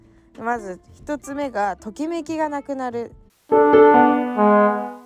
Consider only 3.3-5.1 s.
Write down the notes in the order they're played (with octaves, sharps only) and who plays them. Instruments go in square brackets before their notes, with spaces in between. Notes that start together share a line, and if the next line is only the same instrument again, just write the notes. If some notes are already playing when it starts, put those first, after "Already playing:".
[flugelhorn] D4 [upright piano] A4
[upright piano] A4
B3
[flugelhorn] G#3